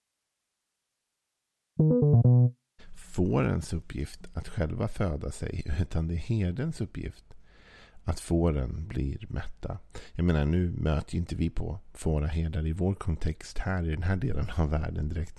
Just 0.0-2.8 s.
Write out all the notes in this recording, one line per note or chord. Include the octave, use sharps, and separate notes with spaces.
D#3
B3
D3
A#2
B2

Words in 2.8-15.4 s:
fårens uppgift att själva föda sig. Utan det är herdens uppgift att fåren blir mätta. Jag menar nu möter inte vi på fåraherdar i vår kontext här i den här delen av världen direkt.